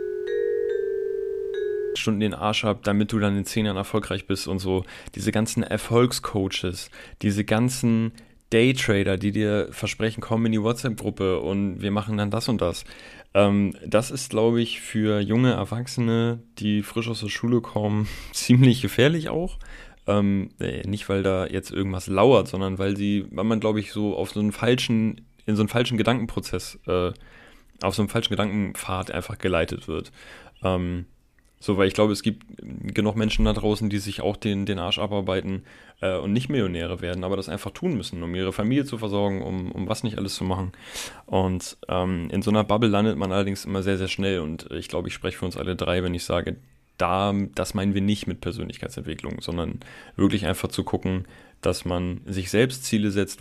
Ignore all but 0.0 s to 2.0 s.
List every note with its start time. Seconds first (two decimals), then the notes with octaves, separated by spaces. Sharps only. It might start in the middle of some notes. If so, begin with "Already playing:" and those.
Already playing: F#4 G#4
0.27 G#4 A#4
0.69 G4 A4
1.54 F#4 G#4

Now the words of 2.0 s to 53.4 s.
Stunden den Arsch ab, damit du dann in 10 Jahren erfolgreich bist und so. Diese ganzen Erfolgscoaches, diese ganzen Daytrader, die dir versprechen, komm in die WhatsApp-Gruppe und wir machen dann das und das. Ähm, das ist, glaube ich, für junge Erwachsene, die frisch aus der Schule kommen, ziemlich gefährlich auch Ähm, äh, nicht, weil da jetzt irgendwas lauert, sondern weil sie, weil man, glaube ich, so auf so einen falschen, in so einen falschen Gedankenprozess, äh, auf so einen falschen Gedankenpfad einfach geleitet wird. Ähm, so, weil ich glaube, es gibt genug Menschen da draußen, die sich auch den, den Arsch abarbeiten äh, und nicht Millionäre werden, aber das einfach tun müssen, um ihre Familie zu versorgen, um, um was nicht alles zu machen. Und ähm, in so einer Bubble landet man allerdings immer sehr, sehr schnell. Und ich glaube, ich spreche für uns alle drei, wenn ich sage, da, das meinen wir nicht mit Persönlichkeitsentwicklung, sondern wirklich einfach zu gucken, dass man sich selbst Ziele setzt,